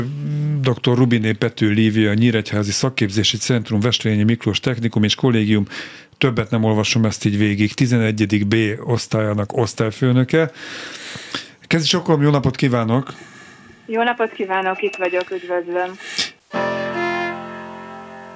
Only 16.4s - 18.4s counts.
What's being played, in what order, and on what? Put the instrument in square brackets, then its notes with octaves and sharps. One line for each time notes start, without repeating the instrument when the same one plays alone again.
[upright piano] F2 C3 F3 A3 [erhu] D5
[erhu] F4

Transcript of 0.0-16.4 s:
dr. Rubiné Pető Lívia, a Nyíregyházi Szakképzési Centrum, Vestvényi Miklós Technikum és Kollégium többet nem olvasom ezt így végig, 11. B osztályának osztályfőnöke. Kezdj sokkal jó napot kívánok! Jó napot kívánok, itt vagyok, üdvözlöm.